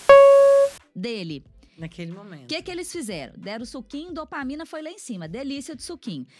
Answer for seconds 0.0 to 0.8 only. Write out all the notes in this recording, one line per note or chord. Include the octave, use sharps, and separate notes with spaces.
C#5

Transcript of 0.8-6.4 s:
dele. Naquele momento. O que, que eles fizeram? Deram o suquinho, dopamina foi lá em cima, delícia de suquinho.